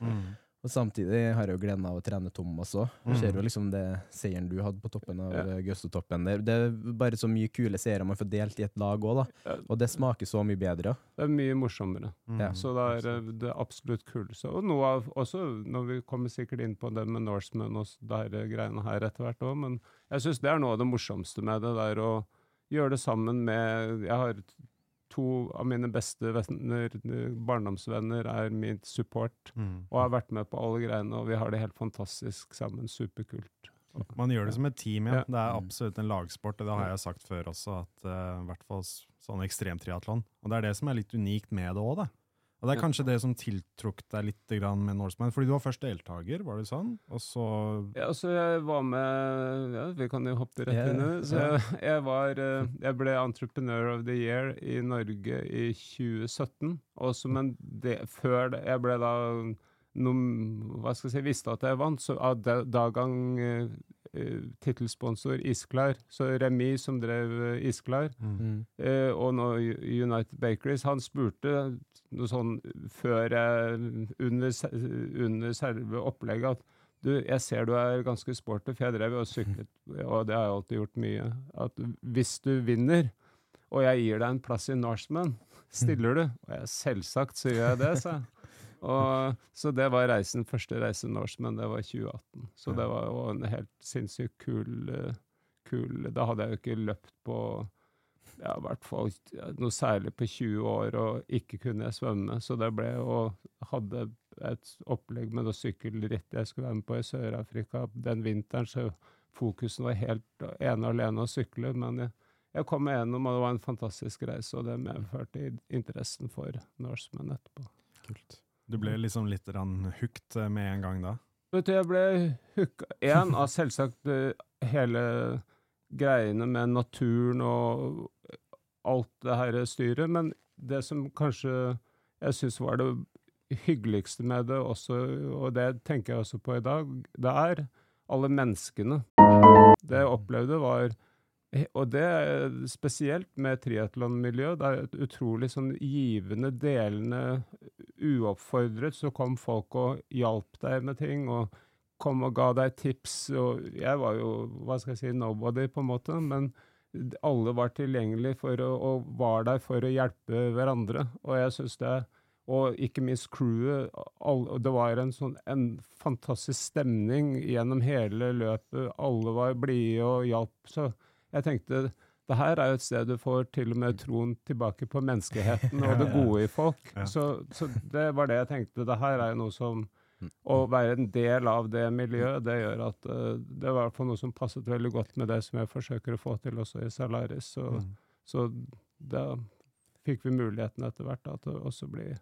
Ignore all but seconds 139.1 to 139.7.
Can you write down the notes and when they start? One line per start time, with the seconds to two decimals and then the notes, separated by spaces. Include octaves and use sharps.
139.18 G#2 A#5
139.43 A3 B5
139.55 A5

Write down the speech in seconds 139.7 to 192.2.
Det jeg opplevde var og det er spesielt med triatlonmiljøet. Det er et utrolig sånn givende, delende, uoppfordret, så kom folk og hjalp deg med ting, og kom og ga deg tips, og jeg var jo, hva skal jeg si, nobody på en måte, men alle var tilgjengelige for å, og var der for å hjelpe hverandre, og jeg synes det, og ikke minst crewet, Alle, det var en sånn en fantastisk stemning gjennom hele løpet, alle var blide og hjalp, så jeg tenkte, det her er jo et sted du får til og med troen tilbake på menneskeheten og det gode i folk. Så, så det var det jeg tenkte. Det her er jo noe som Å være en del av det miljøet, det gjør at eh, Det var i hvert fall noe som passet veldig godt med det som jeg forsøker å få til også i Salaris. Så, Mm. så da fikk vi muligheten etter hvert da, til å også bli